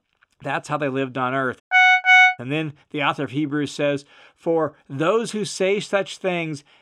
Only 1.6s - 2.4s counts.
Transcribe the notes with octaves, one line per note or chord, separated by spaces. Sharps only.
F#5
F#5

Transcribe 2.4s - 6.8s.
And then the author of Hebrews says, For those who say such things